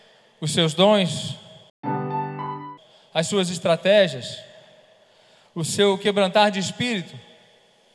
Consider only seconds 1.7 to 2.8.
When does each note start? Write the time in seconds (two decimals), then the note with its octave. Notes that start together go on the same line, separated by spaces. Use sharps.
1.83 D3 G3 B3 A5
2.10 A5
2.39 B5